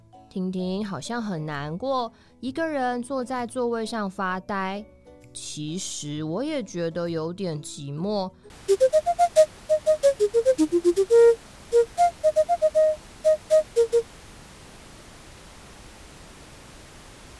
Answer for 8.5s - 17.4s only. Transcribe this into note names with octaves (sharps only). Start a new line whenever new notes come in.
G4
C5
D#5
F5
F5
D#5
D#5
D#5
C#5
G#4
A#4
C5
D#4
F4
F4
G4
A#4
A#4
F5
D#5
D#5
F5
D#5
D#5
D#5
D#5
A#4
A#4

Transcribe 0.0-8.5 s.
婷婷好像很难过，一个人坐在座位上发呆。其实我也觉得有点寂寞，